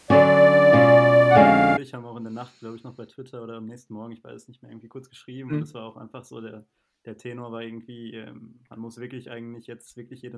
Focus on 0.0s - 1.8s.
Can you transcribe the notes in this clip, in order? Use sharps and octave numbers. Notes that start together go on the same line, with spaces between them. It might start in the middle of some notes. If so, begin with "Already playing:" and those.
D3 F#3 C#4 F#4 D5
B2 G#3 C#4 F4
F#5
F2 D3 G#3 C#4 F#4 F5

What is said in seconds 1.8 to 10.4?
ich haben auch in der Nacht, glaube ich, noch bei Twitter oder am nächsten Morgen, ich weiß nicht mehr, irgendwie kurz geschrieben. Mhm. Und es war auch einfach so, der, der Tenor war irgendwie, ähm, man muss wirklich eigentlich jetzt wirklich jede